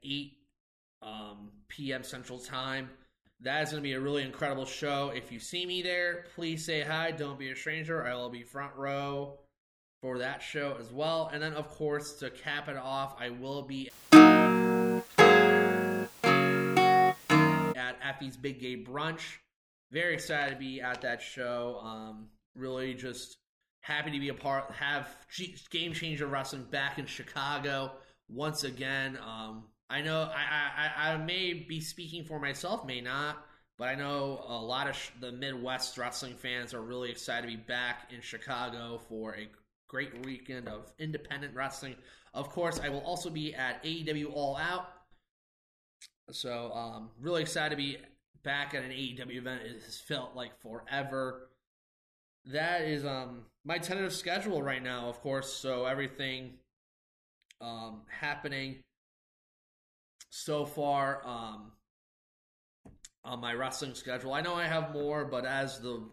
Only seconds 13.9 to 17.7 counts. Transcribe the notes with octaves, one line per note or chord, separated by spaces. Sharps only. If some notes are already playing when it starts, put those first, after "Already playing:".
A#2 F#3 A#3 D#4
G#2 F#3 A#3 G#4
C#3 F#3 A#3
F#4
F#2 D#3 A#3